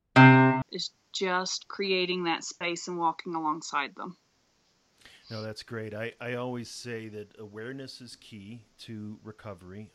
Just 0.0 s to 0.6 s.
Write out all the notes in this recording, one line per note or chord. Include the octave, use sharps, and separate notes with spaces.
C3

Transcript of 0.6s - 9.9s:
Is just creating that space and walking alongside them. No, that's great. I, I always say that awareness is key to recovery.